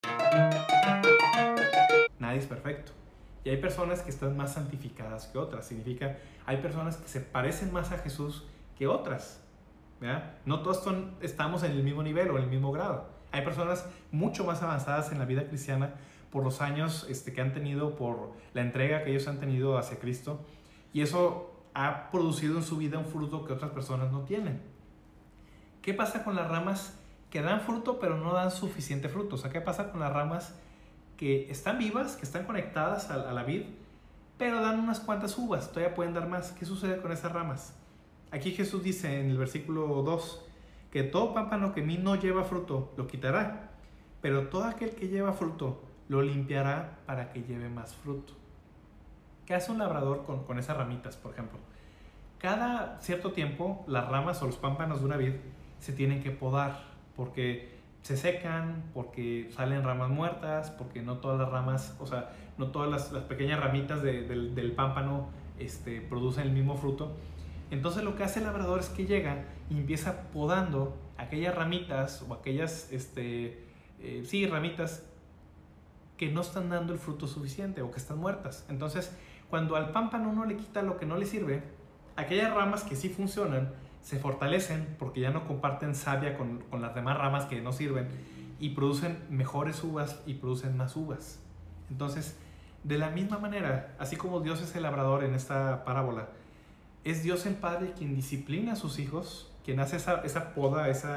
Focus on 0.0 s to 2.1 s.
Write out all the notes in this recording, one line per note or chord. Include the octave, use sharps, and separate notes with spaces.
A#2
E5
D#3
D#5
F#5
G3
A#4
A#5
A#3
C#5
F#5
A#4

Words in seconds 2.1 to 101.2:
Nadie es perfecto. Y hay personas que están más santificadas que otras. Significa, hay personas que se parecen más a Jesús que otras. No todos estamos en el mismo nivel o en el mismo grado. Hay personas mucho más avanzadas en la vida cristiana por los años este, que han tenido, por la entrega que ellos han tenido hacia Cristo. Y eso ha producido en su vida un fruto que otras personas no tienen. ¿Qué pasa con las ramas que dan fruto pero no dan suficiente fruto? O sea, ¿qué pasa con las ramas que están vivas, que están conectadas a, la vid, pero dan unas cuantas uvas, todavía pueden dar más? ¿Qué sucede con esas ramas? Aquí Jesús dice en el versículo 2 que todo pámpano que mí no lleva fruto lo quitará, pero todo aquel que lleva fruto lo limpiará para que lleve más fruto. ¿Qué hace un labrador con, con esas ramitas, por ejemplo? cada cierto tiempo las ramas o los pámpanos de una vid se tienen que podar porque se secan, porque salen ramas muertas, porque no todas las ramas, o sea, no todas las, pequeñas ramitas del, del, pámpano este, producen el mismo fruto. Entonces lo que hace el labrador es que llega y empieza podando aquellas ramitas o aquellas, este, eh, sí, ramitas que no están dando el fruto suficiente o que están muertas. Entonces, cuando al pámpano uno le quita lo que no le sirve, aquellas ramas que sí funcionan se fortalecen porque ya no comparten savia con, con las demás ramas que no sirven y producen mejores uvas y producen más uvas. Entonces, de la misma manera, así como Dios es el labrador en esta parábola, es Dios el Padre quien disciplina a sus hijos, quien hace esa, esa poda, esa